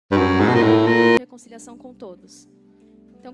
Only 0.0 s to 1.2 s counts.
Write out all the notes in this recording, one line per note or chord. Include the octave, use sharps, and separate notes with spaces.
G2
F#2
G#2
B2
A#2
A2
A#2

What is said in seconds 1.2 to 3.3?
reconciliação com todos. Então,